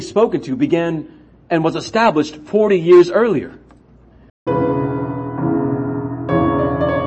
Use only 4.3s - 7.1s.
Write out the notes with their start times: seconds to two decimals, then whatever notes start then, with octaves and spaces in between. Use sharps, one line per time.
4.47 E1 E2 C#3 E3 B4
5.38 E1 E2 C#3 E3
6.29 E1 E2 C#3 E3 C#5
6.59 D5
6.81 D5
6.89 C#5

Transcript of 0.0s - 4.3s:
spoken to, began and was established 40 years earlier.